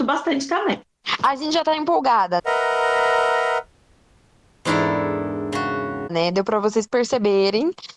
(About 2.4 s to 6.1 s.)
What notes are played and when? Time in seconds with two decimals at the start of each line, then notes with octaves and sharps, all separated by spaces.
2.46 A#4 B4 D#5 E5 F#5 A#5
4.65 E2 G#2 D4 E4 A4 A#4
5.52 C#3 F#4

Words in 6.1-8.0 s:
né? Deu para vocês perceberem